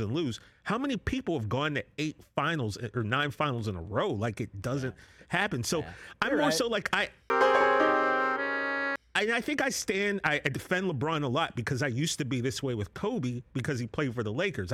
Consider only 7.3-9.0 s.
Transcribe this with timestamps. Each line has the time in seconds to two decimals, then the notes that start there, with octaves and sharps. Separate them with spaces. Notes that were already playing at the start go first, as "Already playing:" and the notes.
Already playing: C4 G4 A#4
7.41 G#4 C5
7.55 C#5
7.61 G#4 C5
7.80 D#4 G4
8.38 C#4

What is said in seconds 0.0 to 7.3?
and lose. How many people have gone to eight finals or nine finals in a row? Like it doesn't happen. So I'm more right. so like I.